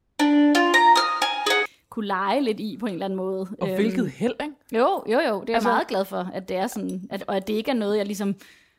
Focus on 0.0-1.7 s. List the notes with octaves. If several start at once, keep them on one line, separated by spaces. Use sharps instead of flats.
D4
F4
A#5
D#6 F6
G#5
G#4 F#5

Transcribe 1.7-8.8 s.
kunne lege lidt i på en eller anden måde. Og øhm, hvilket held, ikke? Jo, jo, jo, det er altså, jeg meget glad for, at det er sådan, at, og at det ikke er noget, jeg ligesom,